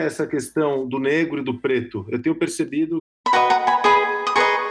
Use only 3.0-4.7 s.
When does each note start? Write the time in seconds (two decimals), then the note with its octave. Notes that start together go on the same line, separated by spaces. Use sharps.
3.26 B5
3.33 F#4 B4 D#5 F#5 A#5
3.50 F#5 A#5
3.67 G#5 B5
3.84 G#4 B4 D#5 B5 D#6
4.27 D#6
4.36 G#4 B4 D#5 A#5 C#6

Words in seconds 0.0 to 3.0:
essa questão do negro e do preto? Eu tenho percebido